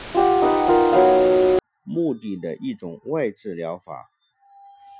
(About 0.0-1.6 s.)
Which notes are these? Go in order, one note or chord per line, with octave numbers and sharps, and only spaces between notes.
F4 G4 F#5
D#4 B4 F#5
D#4 F4 A#4
F#3 B3 F5 F#5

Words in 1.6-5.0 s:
目的的一种外治疗法，